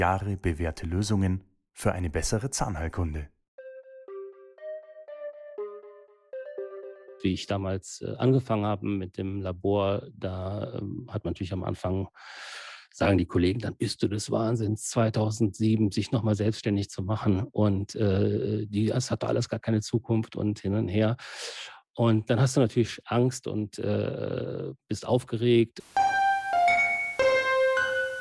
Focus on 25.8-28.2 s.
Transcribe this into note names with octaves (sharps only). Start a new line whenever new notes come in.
G5
F5
C#7
C5
F#6